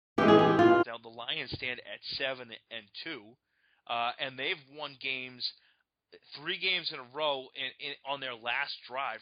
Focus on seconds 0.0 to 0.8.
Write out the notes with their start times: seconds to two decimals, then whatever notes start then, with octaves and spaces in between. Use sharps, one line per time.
0.18 E3 G#3 G4
0.28 G#4
0.39 G4
0.59 F4